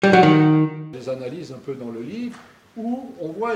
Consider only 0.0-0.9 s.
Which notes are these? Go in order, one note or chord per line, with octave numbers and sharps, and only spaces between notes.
G3
F#3
D#3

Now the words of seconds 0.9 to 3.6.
les analyse un peu dans le livre, où on voit